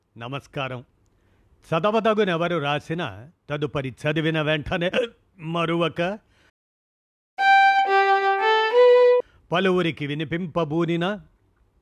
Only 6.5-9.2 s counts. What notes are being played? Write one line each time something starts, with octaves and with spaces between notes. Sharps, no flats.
G5
G4
A4
B4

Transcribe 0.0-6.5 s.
నమస్కారం. చదవదగునెవరు రాసిన తదుపరి చదివిన వెంటనే మరువక